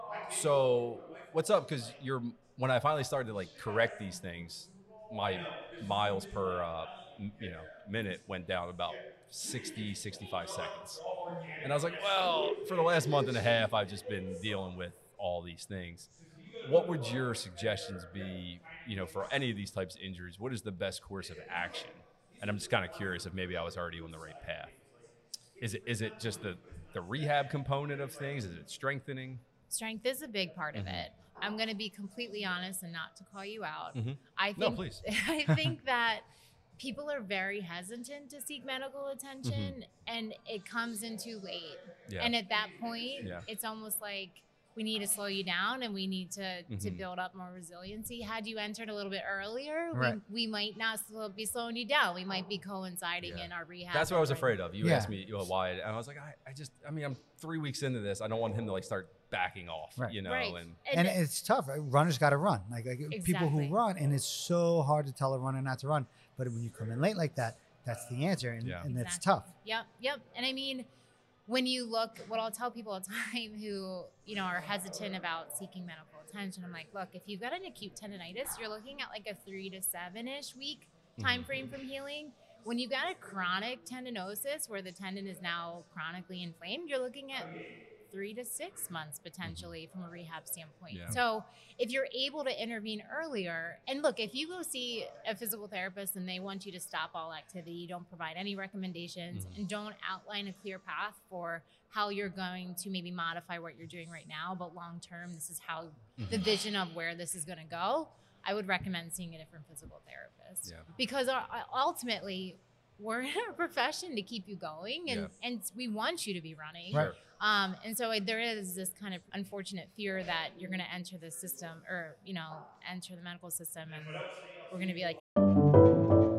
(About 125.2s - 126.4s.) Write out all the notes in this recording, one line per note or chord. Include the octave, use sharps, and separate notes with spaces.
G2 D5
D3
A2 B4
E3
A2 D5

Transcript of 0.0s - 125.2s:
so what's up? Because you're, when I finally started to like correct these things, my miles per, uh, m- you know, minute went down about 60, 65 seconds. And I was like, well, for the last month and a half, I've just been dealing with all these things. What would your suggestions be, you know, for any of these types of injuries? What is the best course of action? And I'm just kind of curious if maybe I was already on the right path. Is it is it just the the rehab component of things? Is it strengthening? Strength is a big part of Mm-hmm. it. I'm going to be completely honest and not to call you out. I Mm-hmm. No, think, please. I think that people are very hesitant to seek medical attention, and it comes in too late. Mm-hmm. Yeah. And at that point, Yeah. it's almost like we need to slow you down and we need to, to Mm-hmm. build up more resiliency. Had you entered a little bit earlier, Right. we, we might not slow, be slowing you down. We might be coinciding Yeah. in our rehab. That's what I was and- afraid of. You Yeah. asked me you know, why, and I was like, I, I just, I mean, I'm three weeks into this. I don't want him to like start backing off, Right. you know. Right. And and it's tough. Right? Runners got to run. Like, like people who run, and it's so hard to tell a runner not to run. But when you come in late like that, that's the answer, and, Yeah. and it's tough. Yep, yep. And I mean, when you look, what I'll tell people all the time who, you know, are hesitant about seeking medical attention, I'm like, look, if you've got an acute tendonitis, you're looking at like a three to seven ish week mm-hmm. time frame from healing. When you've got a chronic tendinosis where the tendon is now chronically inflamed, you're looking at three to six months potentially from a rehab standpoint. Yeah. So if you're able to intervene earlier, and look, if you go see a physical therapist and they want you to stop all activity, don't provide any recommendations, Mhm. and don't outline a clear path for how you're going to maybe modify what you're doing right now, but long term, this is how the vision of where this is going to go. I would recommend seeing a different physical therapist Yeah. because uh, ultimately we're in a profession to keep you going and, Yeah. and we want you to be running. Right. Um, and so there is this kind of unfortunate fear that you're going to enter the system or, you know, enter the medical system and we're going to be like,